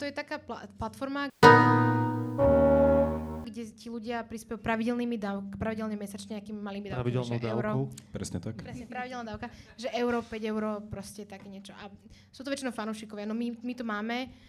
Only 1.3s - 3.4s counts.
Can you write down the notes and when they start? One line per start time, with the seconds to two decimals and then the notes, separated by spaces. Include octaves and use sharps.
1.43 A#2 B3 D#4 A#4
2.39 D#2 C#4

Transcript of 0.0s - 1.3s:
je taká pla- platforma,